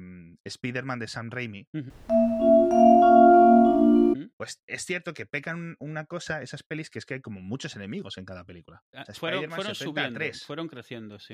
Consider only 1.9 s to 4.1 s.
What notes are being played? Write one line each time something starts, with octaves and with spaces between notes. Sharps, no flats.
A#3 E5
C#4 F4
A#3 F5
C#4 F4
A#3
D4 F4
A#3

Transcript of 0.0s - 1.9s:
mm, Spider-Man de Sam Raimi,